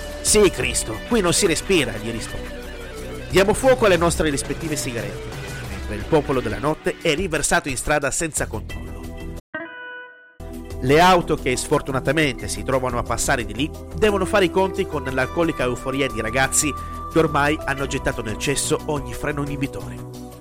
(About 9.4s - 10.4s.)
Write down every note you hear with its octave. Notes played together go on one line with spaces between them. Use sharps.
D#4
E4
B4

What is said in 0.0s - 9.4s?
Sì, Cristo, qui non si respira, gli rispondo. Diamo fuoco alle nostre rispettive sigarette, mentre il popolo della notte è riversato in strada senza controllo.